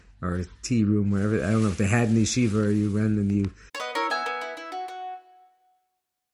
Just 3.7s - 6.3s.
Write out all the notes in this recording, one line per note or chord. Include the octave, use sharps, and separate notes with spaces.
C#5
B3 B4 D#5
E4 A#4 C#5
B3 E5 G#5
B3
E4
E4
F#4
F#4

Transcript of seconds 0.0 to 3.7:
or tea room, wherever. I don't know if they had in yeshiva or you run and you